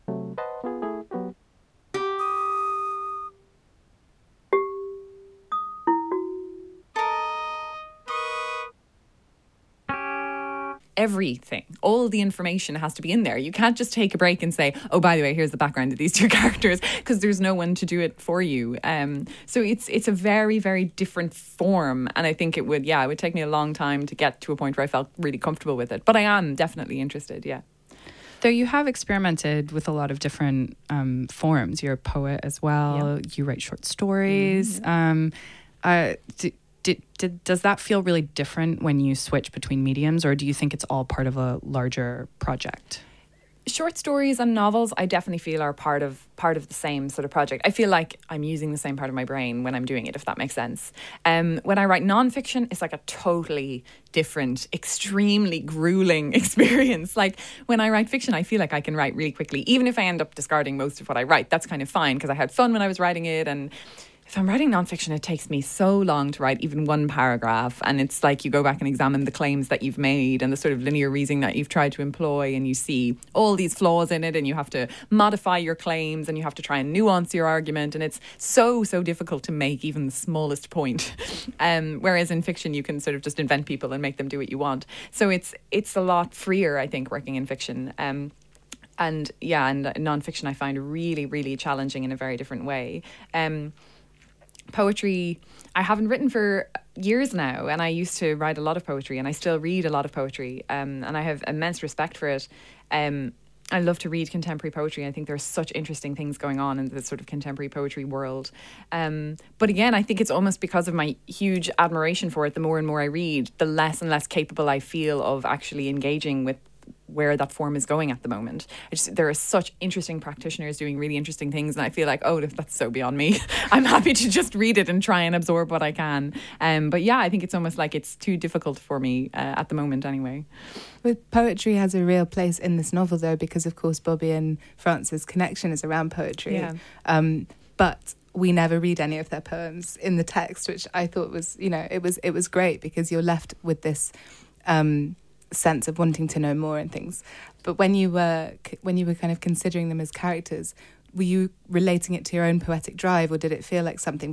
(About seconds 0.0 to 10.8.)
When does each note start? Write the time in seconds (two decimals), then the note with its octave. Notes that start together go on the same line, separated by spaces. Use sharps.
0.08 C3 F#3 A3
0.38 B4 C5 D#5 F#5 A5 C6
0.64 B3 F4 G#4
0.82 A3 E4 G#4
1.11 F#3 B3 F#4 G4
1.94 G4
2.19 D#6
4.53 G4
5.52 D#6
5.87 E4
6.12 F#4
6.96 A4 A#4 D#5
8.08 A#4 B4 D#5 C#6 D#6
9.89 C#4 G4